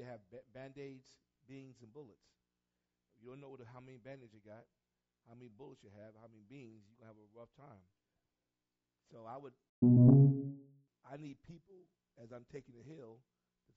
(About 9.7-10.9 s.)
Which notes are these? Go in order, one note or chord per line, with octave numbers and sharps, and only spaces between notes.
B2
B2
C#3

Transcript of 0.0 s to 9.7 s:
to have band-aids, beans, and bullets. You don't know what, how many band-aids you got, how many bullets you have, how many beans, you're going to have a rough time. So I would,